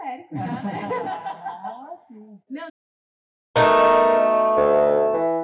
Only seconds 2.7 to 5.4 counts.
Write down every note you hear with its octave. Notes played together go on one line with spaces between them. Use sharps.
B2 A3 D#4 A#4
D2
E3